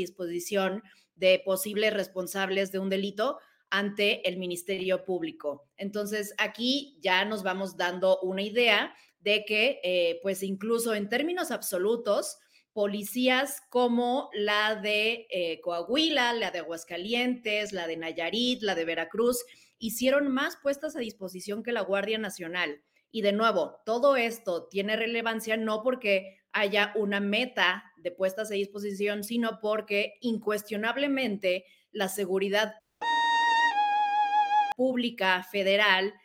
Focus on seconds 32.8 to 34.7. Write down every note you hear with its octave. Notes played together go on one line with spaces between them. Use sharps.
A#5
G#5